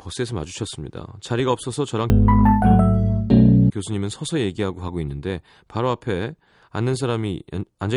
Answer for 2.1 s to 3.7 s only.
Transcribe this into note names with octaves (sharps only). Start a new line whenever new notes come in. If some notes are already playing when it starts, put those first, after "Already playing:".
Already playing: G#1 G#2 G#3 B3
B5
A5
A1 G#2 F#3 A3 F#5
E5
B1 B2 F#3 A3 C#4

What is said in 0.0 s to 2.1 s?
버스에서 마주쳤습니다. 자리가 없어서 저랑